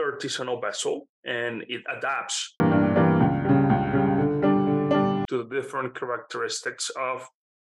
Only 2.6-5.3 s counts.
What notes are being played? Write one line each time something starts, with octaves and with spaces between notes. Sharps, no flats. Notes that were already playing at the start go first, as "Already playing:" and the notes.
Already playing: G2 E3 G3 A#3 D4
G2
E3 G3 A#3 D4
C#2
C#3 G3
C#2
C#3 G3
D3
G3 D4
D3
G3 D4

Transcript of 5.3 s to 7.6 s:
to the different characteristics of